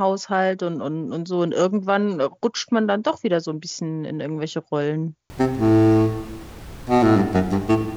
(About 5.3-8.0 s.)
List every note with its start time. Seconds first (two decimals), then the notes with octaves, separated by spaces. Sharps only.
5.40 C3
5.58 A2
6.90 B2
7.03 A2
7.16 G2
7.34 F#2
7.52 G2
7.69 A2